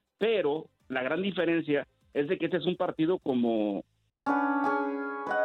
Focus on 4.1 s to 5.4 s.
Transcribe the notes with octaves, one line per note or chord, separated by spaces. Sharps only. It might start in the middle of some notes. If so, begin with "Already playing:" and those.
C#4 D4 B4 F#5
C#4 G#4 G#5
B4 D#5 F#5